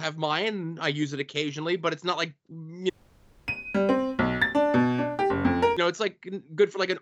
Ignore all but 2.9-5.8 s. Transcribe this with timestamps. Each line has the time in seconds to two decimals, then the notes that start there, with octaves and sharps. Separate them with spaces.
3.48 D#7
3.74 G3
3.89 C4
4.19 B1
4.42 A6
4.55 D4
4.74 B2
4.98 D4
5.19 G4
5.30 F#1
5.45 F2
5.62 A#4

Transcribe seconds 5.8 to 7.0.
know, it's like good for like an